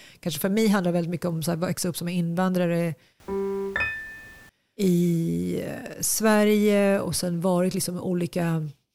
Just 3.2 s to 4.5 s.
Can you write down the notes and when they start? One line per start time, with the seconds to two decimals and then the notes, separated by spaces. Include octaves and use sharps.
3.28 G3
3.76 A6 D#7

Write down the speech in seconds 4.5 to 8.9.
i eh, Sverige och sen varit liksom olika,